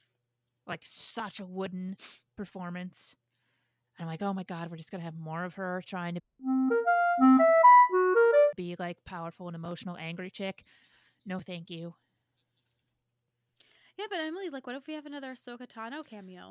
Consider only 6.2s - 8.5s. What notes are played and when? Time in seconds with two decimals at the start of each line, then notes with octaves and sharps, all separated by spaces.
6.42 C4
6.70 A#4
6.86 F5
7.20 C4
7.39 E5
7.63 B5
7.92 F#4
8.15 A#4
8.33 D5